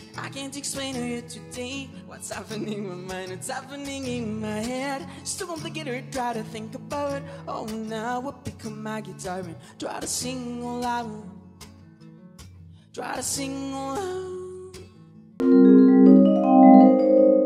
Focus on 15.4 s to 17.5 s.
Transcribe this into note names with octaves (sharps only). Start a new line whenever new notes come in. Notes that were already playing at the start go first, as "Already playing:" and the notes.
Already playing: C4 F4 A#4
G3 A#4
C4 G#4
A#4
G3
D#4 C#5
C#5
D#4 D#5
F5
C4 G5
G#3
A#4
D#4 C5
D#4 C#5
D#4